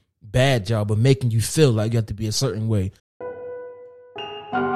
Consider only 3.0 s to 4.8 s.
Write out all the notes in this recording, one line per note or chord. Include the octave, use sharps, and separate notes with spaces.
B4
G#4 F7
G1 G4 F#5 C6 D6 F6